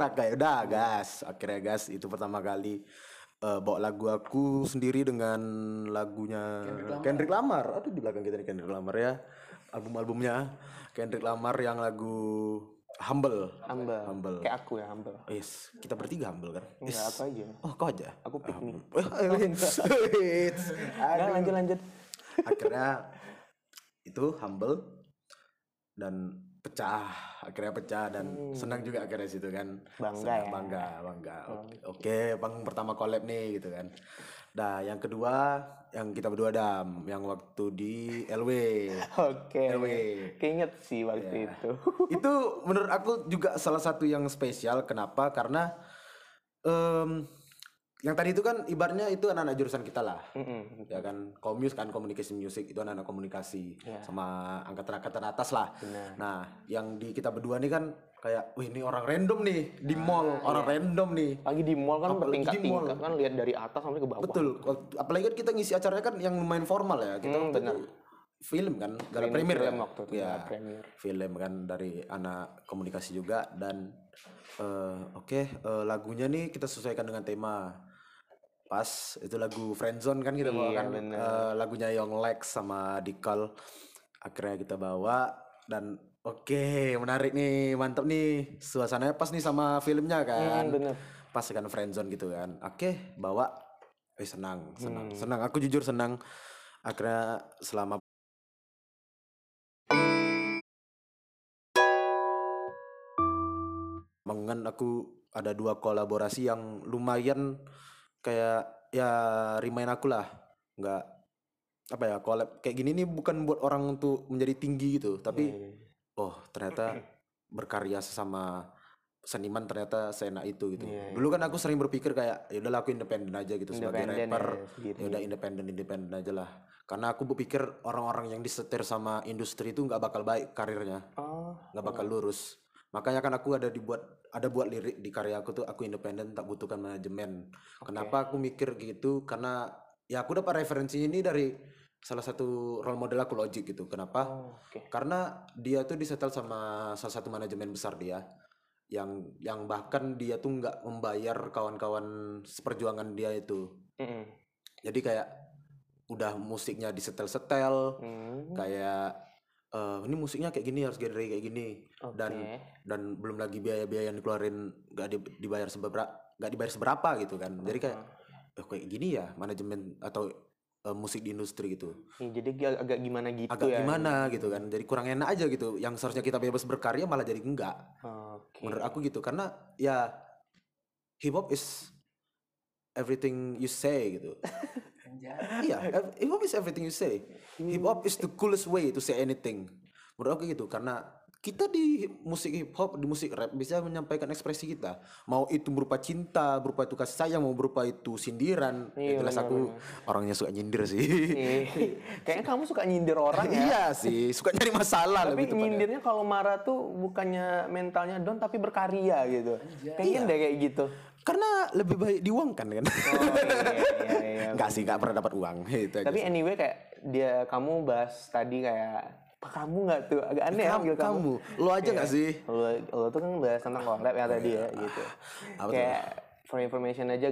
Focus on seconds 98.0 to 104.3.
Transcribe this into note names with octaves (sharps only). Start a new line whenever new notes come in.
D3 G#3 E4 B4 C#7 D7
F#4 B4 C#5 D#5 G5
F2 E4 D6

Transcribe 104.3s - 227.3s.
bangunan aku ada dua kolaborasi yang lumayan kayak ya remind aku lah. Nggak apa ya collab kayak gini nih bukan buat orang untuk menjadi tinggi gitu tapi oh ternyata berkarya sesama seniman ternyata seenak itu gitu. Dulu kan aku sering berpikir kayak ya udahlah aku independen aja gitu sebagai rapper. ya, ya udah independen independen aja lah. Karena aku berpikir orang-orang yang disetir sama industri itu nggak bakal baik karirnya. Oh, nggak bakal lurus. Makanya kan aku ada dibuat ada buat lirik di karya aku tuh aku independen tak butuhkan manajemen. Kenapa aku mikir gitu? Karena ya aku dapat referensinya ini dari salah satu role model aku Logic gitu kenapa oh, oke. karena dia tuh disetel sama salah satu manajemen besar dia yang yang bahkan dia tuh nggak membayar kawan-kawan seperjuangan dia itu Mm-mm. jadi kayak udah musiknya disetel-setel Hmm. kayak eh, ini musiknya kayak gini harus genre kayak gini dan Oke. dan belum lagi biaya-biaya yang dikeluarin nggak di- dibayar seberapa nggak dibayar seberapa gitu kan jadi kayak eh, kayak gini ya manajemen atau eh, musik di industri gitu. Iya, jadi agak, agak gimana gitu agak ya. gimana gitu kan jadi kurang enak aja gitu. Yang seharusnya kita bebas berkarya malah jadi enggak. Oke. menurut aku gitu karena ya hip hop is everything you say gitu. Iya hip hop is everything you say. Hip hop is the coolest way to say anything. Menurut aku gitu karena kita di musik hip hop, di musik rap bisa menyampaikan ekspresi kita. Mau itu berupa cinta, berupa itu kasih sayang, mau berupa itu sindiran. Ya, jelas aku orangnya suka nyindir sih. Ih, Kayaknya kamu suka nyindir orang ya. iya sih, suka nyari masalah Tapi nyindirnya kalau marah tuh bukannya mentalnya down tapi berkarya gitu. Pengen deh kayak gitu. Karena lebih baik diuangkan kan. Oh iya iya iya. Sih, enggak pernah dapat uang. Itu aja. Tapi anyway kayak dia kamu bahas tadi kayak kamu nggak tuh agak aneh ya kamu, kamu. kamu, lo aja nggak sih? Lo, lo tuh kan bahas tentang collab ya tadi ya gitu. Apa tuh? kayak for information aja